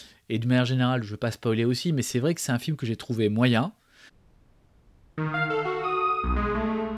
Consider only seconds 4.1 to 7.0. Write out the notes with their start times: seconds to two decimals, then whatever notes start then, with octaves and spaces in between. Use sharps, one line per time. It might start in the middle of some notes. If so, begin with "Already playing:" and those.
5.18 D#3
5.34 F5
5.50 A4
5.65 F#4
5.83 D#6
6.24 B1
6.36 G#3
6.55 A3